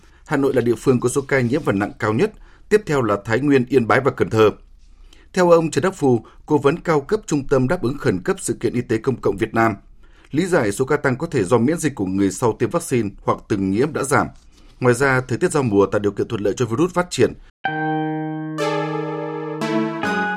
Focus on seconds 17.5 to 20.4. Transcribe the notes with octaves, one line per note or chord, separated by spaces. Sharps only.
D#3 G5
G#4 A4 D5
A3 E4
F#2 G#3 G#4 D#6 F#6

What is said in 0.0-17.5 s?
Hà Nội là địa phương có số ca nhiễm và nặng cao nhất, tiếp theo là Thái Nguyên, Yên Bái và Cần Thơ. Theo ông Trần Đắc Phu, cố vấn cao cấp Trung tâm đáp ứng khẩn cấp sự kiện y tế công cộng Việt Nam, lý giải số ca tăng có thể do miễn dịch của người sau tiêm vaccine hoặc từng nhiễm đã giảm. Ngoài ra, thời tiết giao mùa tạo điều kiện thuận lợi cho virus phát triển,